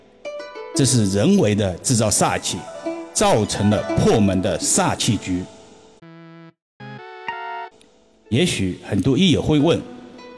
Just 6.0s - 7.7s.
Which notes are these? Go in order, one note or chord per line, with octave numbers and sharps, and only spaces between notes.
E3
C3 G#3 G#5
F#4 A4
F5 A#5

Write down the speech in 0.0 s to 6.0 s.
这是人为的制造煞气。造成了破门的煞气局。